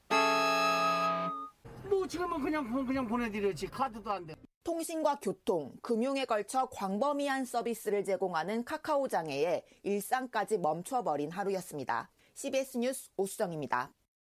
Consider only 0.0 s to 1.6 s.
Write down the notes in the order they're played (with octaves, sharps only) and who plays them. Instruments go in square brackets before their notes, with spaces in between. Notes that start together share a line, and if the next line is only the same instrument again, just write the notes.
[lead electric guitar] F3 E5 [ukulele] C#4 G#4 A4 [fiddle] G#5 E6 [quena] D#6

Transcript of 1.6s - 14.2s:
뭐 지금은 그냥 그냥 보내드렸지 카드도 안 돼. 통신과 교통, 금융에 걸쳐 광범위한 서비스를 제공하는 카카오 장애에 일상까지 멈춰버린 하루였습니다. CBS 뉴스 오수정입니다.